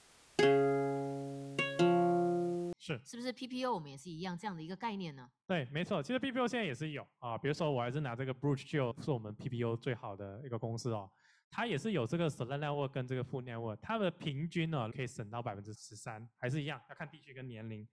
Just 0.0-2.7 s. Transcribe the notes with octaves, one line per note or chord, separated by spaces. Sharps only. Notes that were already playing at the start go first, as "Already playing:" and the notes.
C#3 G#4
C#5
F3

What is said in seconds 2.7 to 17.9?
是。是不是 PPO 我们也是一样这样的一个概念呢？对，没错。其实 PPO 现在也是有啊，比如说我还是拿这个 Bruce Shield 是我们 PPO 最好的一个公司哦。它也是有这个 seller network 跟这个 full network，它的平均呢可以省到百分之十三，还是一样，要看地区跟年龄。